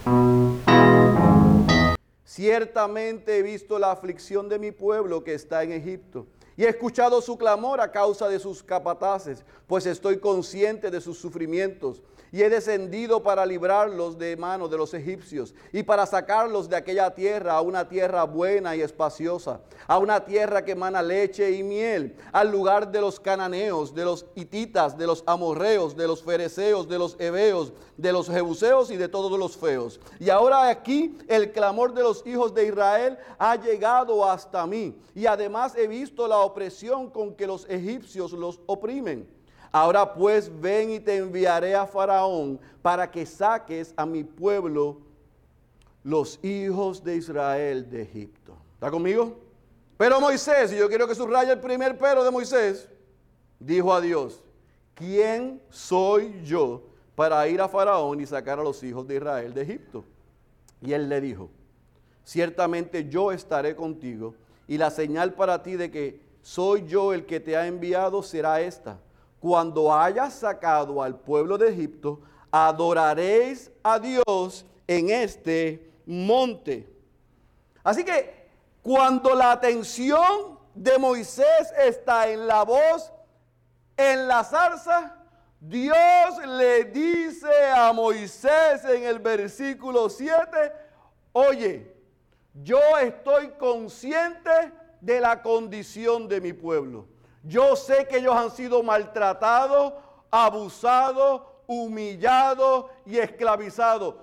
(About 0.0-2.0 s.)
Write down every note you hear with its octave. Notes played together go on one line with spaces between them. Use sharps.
B2
B2 E3 G#3 F4 D#5 A#6
G#1 F2 G#2
E2 D#5 B6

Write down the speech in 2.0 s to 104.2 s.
ciertamente he visto la aflicción de mi pueblo que está en Egipto y he escuchado su clamor a causa de sus capataces, pues estoy consciente de sus sufrimientos y he descendido para librarlos de manos de los egipcios y para sacarlos de aquella tierra a una tierra buena y espaciosa, a una tierra que emana leche y miel, al lugar de los cananeos, de los hititas, de los amorreos, de los fereceos, de los heveos, de los jebuseos y de todos los feos. Y ahora aquí el clamor de los hijos de Israel ha llegado hasta mí y además he visto la opresión con que los egipcios los oprimen. Ahora pues ven y te enviaré a Faraón para que saques a mi pueblo, los hijos de Israel de Egipto. ¿Está conmigo? Pero Moisés, y yo quiero que subraye el primer pero de Moisés, dijo a Dios, ¿quién soy yo para ir a Faraón y sacar a los hijos de Israel de Egipto? Y él le dijo, ciertamente yo estaré contigo y la señal para ti de que soy yo el que te ha enviado será esta cuando hayas sacado al pueblo de Egipto, adoraréis a Dios en este monte. Así que cuando la atención de Moisés está en la voz, en la zarza, Dios le dice a Moisés en el versículo 7, oye, yo estoy consciente de la condición de mi pueblo. Yo sé que ellos han sido maltratados, abusados, humillados y esclavizados.